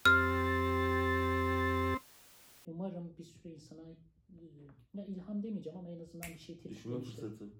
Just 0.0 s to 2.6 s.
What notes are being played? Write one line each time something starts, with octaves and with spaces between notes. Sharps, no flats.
F2 C4 G4 F6 A6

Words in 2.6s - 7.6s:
umarım bir sürü insana ne ilham demeyeceğim ama en azından bir şey Düşünme fırsatı.